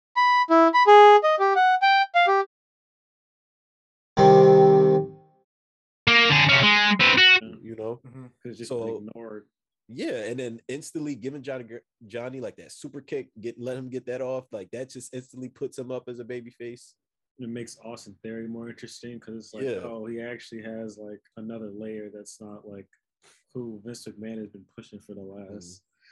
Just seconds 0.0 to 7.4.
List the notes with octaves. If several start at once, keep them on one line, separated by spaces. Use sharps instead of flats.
B5
E4
B5
G#4
D#5
G4
F#5
G5
F5
G4
C2 C3 D#3 C4
A#3
D3 G#4
C3 C#4
G#3
C4 B4
F#4